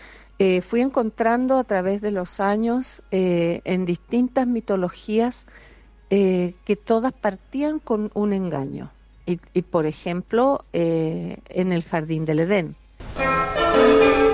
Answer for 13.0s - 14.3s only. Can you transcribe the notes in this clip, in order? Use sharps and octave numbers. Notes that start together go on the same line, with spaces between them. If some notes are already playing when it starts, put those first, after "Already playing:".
E2 C4
E4 A4 D5
A#3 C#4 D#4
C#4 G4 A4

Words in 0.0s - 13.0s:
eh, fui encontrando a través de los años eh, en distintas mitologías eh, que todas partían con un engaño. Y, por ejemplo, eh, en el jardín del Edén,